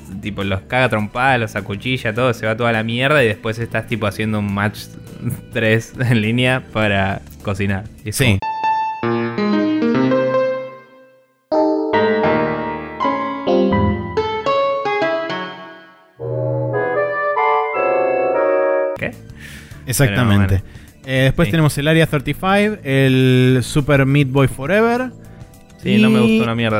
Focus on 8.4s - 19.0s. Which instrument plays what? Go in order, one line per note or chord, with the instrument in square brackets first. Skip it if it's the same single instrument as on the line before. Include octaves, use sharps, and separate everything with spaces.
[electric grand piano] A5
A5
A#2
G#3
D#4
A#3
C3
C5
C5
[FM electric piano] D#4 G4 A4
[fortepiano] G#2 [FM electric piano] A3 A#5 B6
[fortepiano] D#2 A#2
C#4 B5 C6
[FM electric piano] G3 C4 F4
E2 G#2 B5
[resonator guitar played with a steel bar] A4
C#5
G#4
E4
F#3
[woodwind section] D#2 B2
C3 E3 B3 G#4
D5
A4 F#5 G#5 B5 C6 D6
C#2 C3 F#4 C#5 E6
D#4 F#4 A#4 C#5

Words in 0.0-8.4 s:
tipo los caga trompadas, los acuchilla, todo, se va toda la mierda y después estás tipo haciendo un match 3 en línea para cocinar. ¿Y sí.